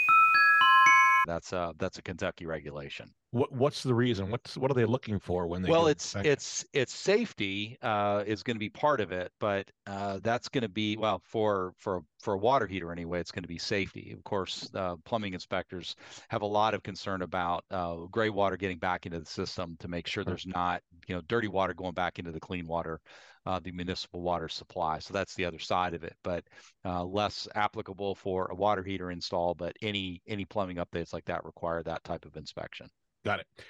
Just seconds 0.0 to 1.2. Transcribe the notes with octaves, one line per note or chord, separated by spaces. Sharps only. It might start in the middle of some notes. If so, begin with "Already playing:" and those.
Already playing: D#7
E6
G#6
C6
C#7